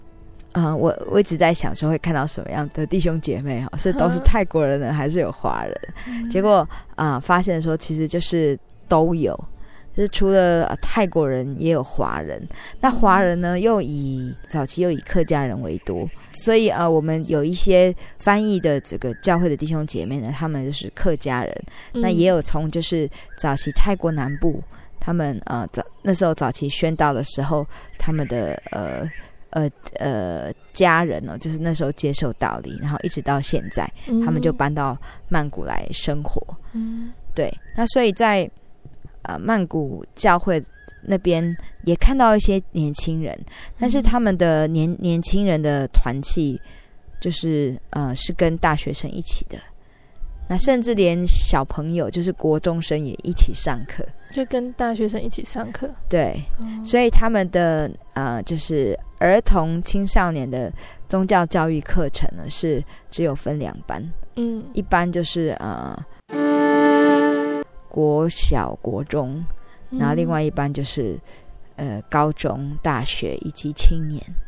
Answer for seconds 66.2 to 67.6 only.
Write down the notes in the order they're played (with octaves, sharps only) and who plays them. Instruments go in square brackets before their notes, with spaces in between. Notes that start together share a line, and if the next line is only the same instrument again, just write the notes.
[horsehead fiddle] D4 A4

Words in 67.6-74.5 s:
国小、国中，然后另外一班就是、嗯、呃高中、大学以及青年。